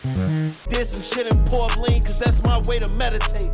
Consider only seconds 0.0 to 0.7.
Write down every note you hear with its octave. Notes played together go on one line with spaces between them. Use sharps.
C3
F#2
D#3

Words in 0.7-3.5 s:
Did some shit in Port Lean, cause that's my way to meditate.